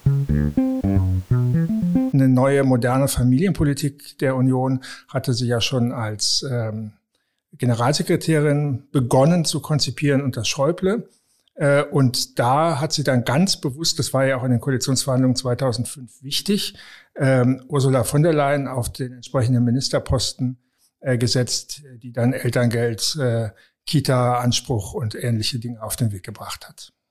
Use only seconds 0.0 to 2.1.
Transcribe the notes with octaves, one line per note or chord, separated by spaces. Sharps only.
C#3
D2
C4
G2
F#2
B2
E3
A3
F3
C4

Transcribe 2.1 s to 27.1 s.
Eine neue, moderne Familienpolitik der Union hatte sie ja schon als ähm, Generalsekretärin begonnen zu konzipieren unter Schäuble. Äh, und da hat sie dann ganz bewusst, das war ja auch in den Koalitionsverhandlungen 2005 wichtig, ähm, Ursula von der Leyen auf den entsprechenden Ministerposten äh, gesetzt, die dann Elterngeld, äh, Kita-Anspruch und ähnliche Dinge auf den Weg gebracht hat.